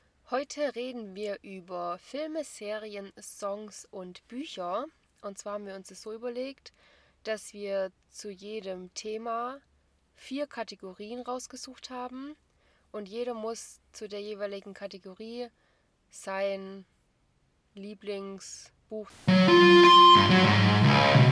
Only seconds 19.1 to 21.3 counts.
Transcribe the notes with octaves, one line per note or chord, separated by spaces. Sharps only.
F#3
F4
C6
G2
F#3
G#2
C#2
B2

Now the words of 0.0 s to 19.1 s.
Heute reden wir über Filme, Serien, Songs und Bücher. Und zwar haben wir uns das so überlegt, dass wir zu jedem Thema vier Kategorien rausgesucht haben. Und jeder muss zu der jeweiligen Kategorie sein Lieblingsbuch,